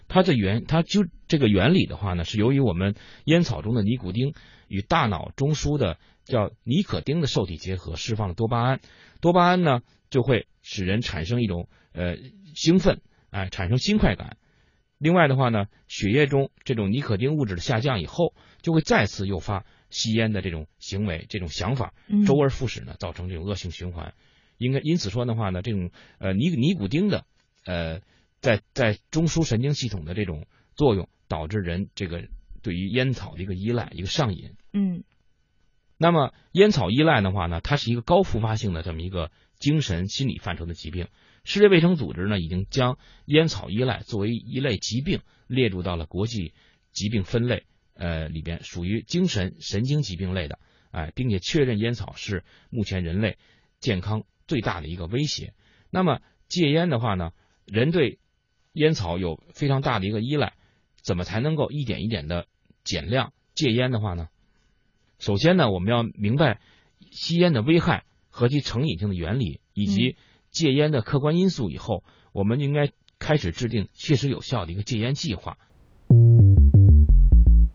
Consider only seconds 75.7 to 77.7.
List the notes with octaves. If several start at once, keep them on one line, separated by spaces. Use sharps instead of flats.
A#2
G2
C#2
G2
D2
F1
A1
A1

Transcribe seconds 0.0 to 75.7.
它的原，它就这个原理的话呢，是由于我们烟草中的尼古丁与大脑中枢的叫尼可丁的受体结合，释放了多巴胺。多巴胺呢，就会使人产生一种呃兴奋。哎，产生新快感。另外的话呢，血液中这种尼可丁物质的下降以后，就会再次诱发吸烟的这种行为、这种想法，周而复始呢，造成这种恶性循环。应该因此说的话呢，这种呃尼尼古丁的呃在在中枢神经系统的这种作用，导致人这个对于烟草的一个依赖、一个上瘾。嗯。那么烟草依赖的话呢，它是一个高复发性的这么一个精神心理范畴的疾病。世界卫生组织呢，已经将烟草依赖作为一类疾病列入到了国际疾病分类呃里边，属于精神神经疾病类的，哎，并且确认烟草是目前人类健康最大的一个威胁。那么戒烟的话呢，人对烟草有非常大的一个依赖，怎么才能够一点一点的减量戒烟的话呢？首先呢，我们要明白吸烟的危害和其成瘾性的原理。以及戒烟的客观因素以后，我们应该开始制定切实有效的一个戒烟计划。